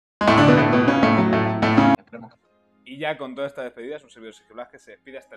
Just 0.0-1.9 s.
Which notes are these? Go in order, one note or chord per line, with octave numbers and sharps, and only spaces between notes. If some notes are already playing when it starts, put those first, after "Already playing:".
G#3
A2 A3
D3 D4
B2 B3
A2 A3
B2 B3
C#3 C#4
A2 A3
F#3
A2 A3
A2 A3
C#3 C#4